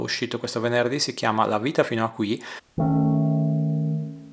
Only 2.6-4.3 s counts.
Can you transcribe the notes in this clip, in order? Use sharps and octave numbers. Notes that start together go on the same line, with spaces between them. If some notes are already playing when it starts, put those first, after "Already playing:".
D#3 A3 C#4